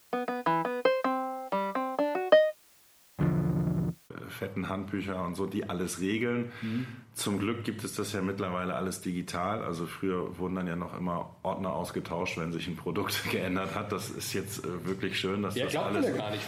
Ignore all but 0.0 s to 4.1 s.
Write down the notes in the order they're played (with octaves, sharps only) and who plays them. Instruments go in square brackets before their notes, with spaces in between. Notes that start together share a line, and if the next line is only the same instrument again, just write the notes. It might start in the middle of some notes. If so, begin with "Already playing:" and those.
[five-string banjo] B3
B3
E3
B3
C5
C4
G3
C4
D4
F#4
D#5
[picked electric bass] B1 E2 D3 F3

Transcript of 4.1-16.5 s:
fetten Handbücher und so, die alles regeln. Mhm. Zum Glück gibt es das ja mittlerweile alles digital. Also früher wurden dann ja noch immer Ordner ausgetauscht, wenn sich ein Produkt geändert hat. Das ist jetzt äh, wirklich schön, dass ja, das glaubt alles man ja gar nicht,